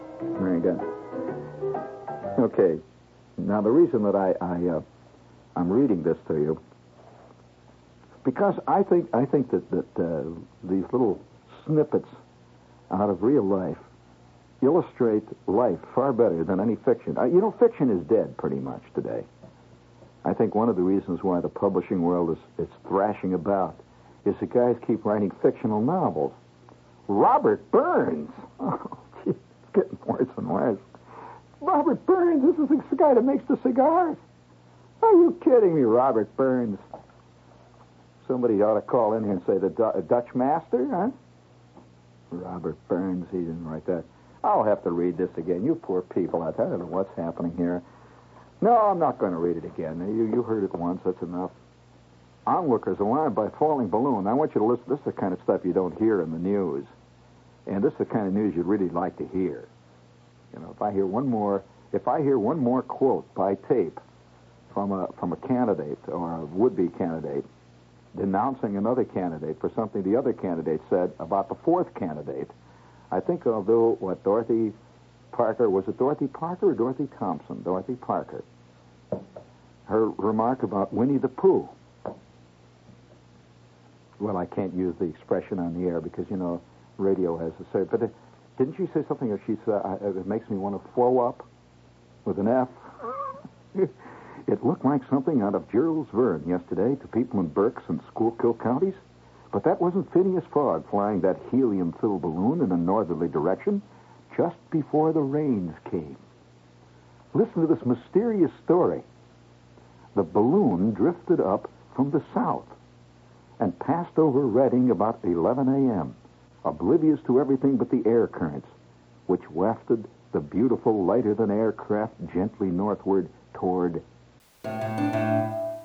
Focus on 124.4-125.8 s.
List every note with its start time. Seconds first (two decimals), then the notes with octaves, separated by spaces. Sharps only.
124.64 A2
124.81 A2
124.98 D4
125.13 A2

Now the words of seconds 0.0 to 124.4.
Very good. Okay. Now the reason that I, I uh, I'm reading this to you because I think I think that that uh, these little snippets out of real life illustrate life far better than any fiction. Uh, you know, fiction is dead pretty much today. I think one of the reasons why the publishing world is, is thrashing about is the guys keep writing fictional novels. Robert Burns. Oh, gee, it's getting worse and worse. Robert Burns, this is the guy that makes the cigars. Are you kidding me, Robert Burns? Somebody ought to call in here and say the D- uh, Dutch master, huh? Robert Burns, he didn't write that. I'll have to read this again. You poor people. Out there. I don't know what's happening here. No, I'm not going to read it again. You, you heard it once. That's enough. Onlookers Alive by Falling Balloon. I want you to listen. This is the kind of stuff you don't hear in the news. And this is the kind of news you'd really like to hear. You know, if I hear one more, if I hear one more quote by tape from a from a candidate or a would-be candidate denouncing another candidate for something the other candidate said about the fourth candidate, I think I'll do what Dorothy Parker was it Dorothy Parker or Dorothy Thompson? Dorothy Parker. Her remark about Winnie the Pooh. Well, I can't use the expression on the air because you know radio has a certain. But didn't she say something? Or she said it makes me want to flow up with an F. it looked like something out of Jules Verne yesterday to people in Berks and Schuylkill counties. But that wasn't Phileas Fogg flying that helium-filled balloon in a northerly direction just before the rains came. Listen to this mysterious story. The balloon drifted up from the south and passed over Reading about 11 a.m., oblivious to everything but the air currents, which wafted the beautiful lighter-than-air craft gently northward toward